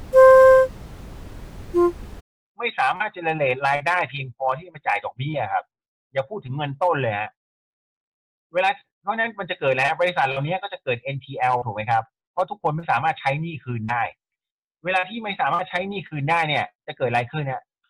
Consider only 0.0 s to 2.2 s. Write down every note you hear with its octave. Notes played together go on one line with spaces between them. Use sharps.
C5
F4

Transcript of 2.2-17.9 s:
ไม่สามารถจะเรเลตรายได้เพียงพอที่จะมาจ่ายดอกเบี้ยครับอย่าพูดถึงเงินต้นเลยฮะเวลา เพราะนั้นมันจะเกิดแล้วบริษัทเหล่านี้ก็จะเกิด NPL ถูกไหมครับ เพราะทุกคนไม่สามารถใช้หนี้คืนได้ เวลาที่ไม่สามารถใช้หนี้คืนได้เนี่ย จะเกิดอะไรขึ้นเนี่ย